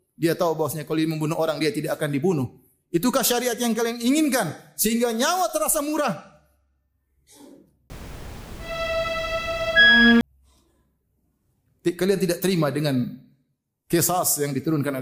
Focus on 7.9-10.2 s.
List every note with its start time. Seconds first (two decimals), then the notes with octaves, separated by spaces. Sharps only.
8.59 E5
9.76 A#3 G#6